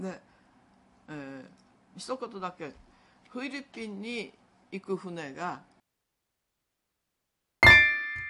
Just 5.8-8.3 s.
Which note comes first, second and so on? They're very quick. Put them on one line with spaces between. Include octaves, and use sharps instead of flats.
C7 A6 D7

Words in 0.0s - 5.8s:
で、えー一言だけ。フィリピンに行く船が